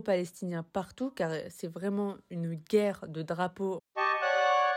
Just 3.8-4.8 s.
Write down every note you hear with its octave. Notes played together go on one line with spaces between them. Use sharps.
G4 D#5 A5 C#6
C#5 D5 F#5 F#6